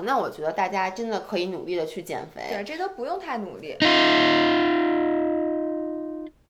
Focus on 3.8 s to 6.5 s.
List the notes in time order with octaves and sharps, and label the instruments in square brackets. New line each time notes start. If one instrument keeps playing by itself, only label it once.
[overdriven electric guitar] D#4 F4